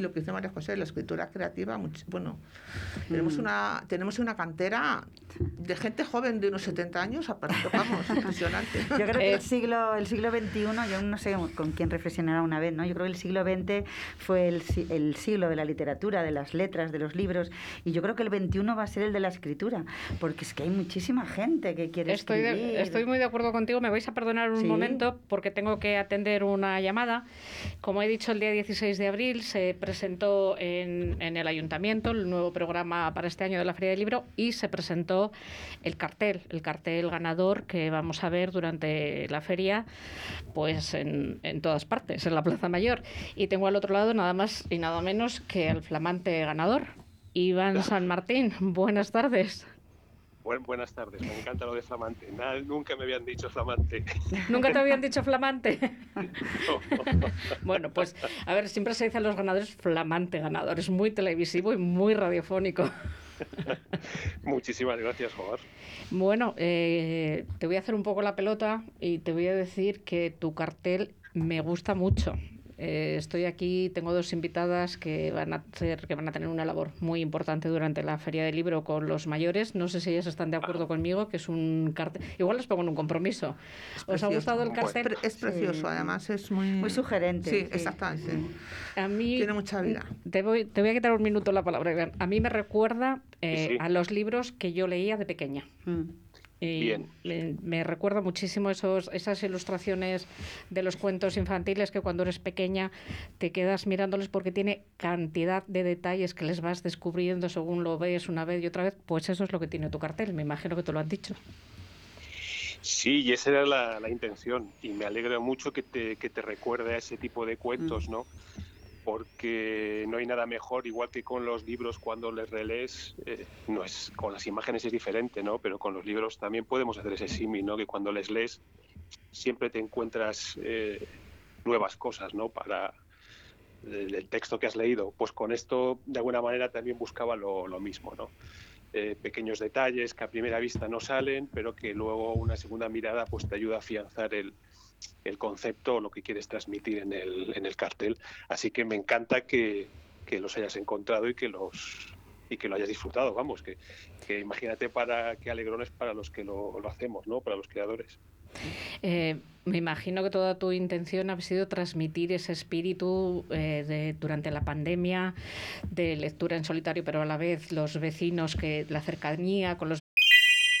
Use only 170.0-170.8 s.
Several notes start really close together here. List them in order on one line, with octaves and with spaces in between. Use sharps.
D#7 G7 F7 B6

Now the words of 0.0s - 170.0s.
Y lo que dice María José, la escritura creativa, bueno, tenemos, Mm. una, tenemos una cantera de gente joven de unos 70 años, aparte, vamos, impresionante. Yo creo que el siglo, el siglo XXI, yo no sé con quién reflexionará una vez, ¿no? Yo creo que el siglo XX fue el, si- el siglo de la literatura, de las letras, de los libros, y yo creo que el XXI va a ser el de la escritura, porque es que hay muchísima gente que quiere Estoy, de- escribir. estoy muy de acuerdo contigo. Me vais a perdonar un Sí. momento porque tengo que atender una llamada. Como he dicho, el día 16 de abril se presentó en, en el ayuntamiento el nuevo programa para este año de la Feria del Libro y se presentó el cartel, el cartel ganador que vamos a ver durante la feria, pues en, en todas partes, en la Plaza Mayor. Y tengo al otro lado nada más y nada menos que el flamante ganador, Iván San Martín. Buenas tardes. Buen- buenas tardes, me encanta lo de flamante. Nada, nunca me habían dicho flamante. Nunca te habían dicho flamante. Bueno, pues a ver, siempre se dice a los ganadores flamante ganador. Es muy televisivo y muy radiofónico. Muchísimas gracias, Jobar. Bueno, eh, te voy a hacer un poco la pelota y te voy a decir que tu cartel me gusta mucho. Eh, estoy aquí, tengo dos invitadas que van a hacer, que van a tener una labor muy importante durante la feria del libro con los mayores. No sé si ellas están de acuerdo conmigo, que es un cartel. Igual les pongo en un compromiso. ¿Os ha gustado el Es cartel? pre- es precioso, además, es muy... Muy sugerente, Sí, sí. exactamente. A mí Tiene mucha vida. Te voy, te voy a quitar un minuto la palabra. A mí me recuerda eh, Sí. a los libros que yo leía de pequeña. Y Bien. Me, me recuerda muchísimo esos, esas ilustraciones de los cuentos infantiles que cuando eres pequeña te quedas mirándoles porque tiene cantidad de detalles que les vas descubriendo según lo ves una vez y otra vez. Pues eso es lo que tiene tu cartel. Me imagino que te lo han dicho. Sí, y esa era la, la intención. Y me alegra mucho que te, que te recuerde a ese tipo de cuentos, ¿no? Porque no hay nada mejor, igual que con los libros cuando les relees, eh, no es, con las imágenes es diferente, ¿no? Pero con los libros también podemos hacer ese símil, ¿no? Que cuando les lees siempre te encuentras eh, nuevas cosas, ¿no? Para el, el texto que has leído. Pues con esto, de alguna manera, también buscaba lo, mismo, ¿no? eh, pequeños detalles que a primera vista no salen, pero que luego una segunda mirada pues te ayuda a afianzar el, el concepto o lo que quieres transmitir en el, en el cartel. Así que me encanta que, que los hayas encontrado y que los y que lo hayas disfrutado, vamos, que, que imagínate para qué alegrones para los que lo, lo hacemos, ¿no? Para los creadores. Eh, me imagino que toda tu intención ha sido transmitir ese espíritu eh, de, durante la pandemia de lectura en solitario, pero a la vez los vecinos, que la cercanía con los